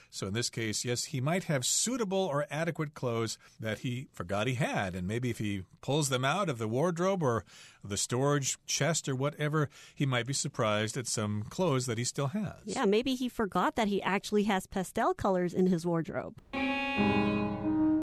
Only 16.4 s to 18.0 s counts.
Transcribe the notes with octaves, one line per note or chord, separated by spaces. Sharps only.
C4 C#4 D7
C2 F2 G#2 G#3
D#4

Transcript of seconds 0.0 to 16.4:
So, in this case, yes, he might have suitable or adequate clothes that he forgot he had, and maybe if he pulls them out of the wardrobe or the storage chest or whatever, he might be surprised at some clothes that he still has. Yeah, maybe he forgot that he actually has pastel colors in his wardrobe.